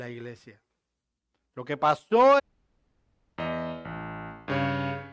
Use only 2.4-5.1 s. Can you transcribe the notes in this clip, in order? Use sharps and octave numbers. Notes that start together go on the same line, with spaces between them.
E2 D#5
A1
G2 C#3 C#5